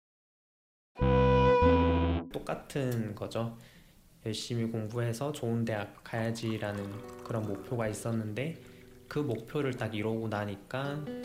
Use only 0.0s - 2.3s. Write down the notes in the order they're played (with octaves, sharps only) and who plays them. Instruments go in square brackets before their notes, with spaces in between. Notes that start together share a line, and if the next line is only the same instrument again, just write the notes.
[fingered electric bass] C2 [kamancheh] B4
[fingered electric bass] E2 C4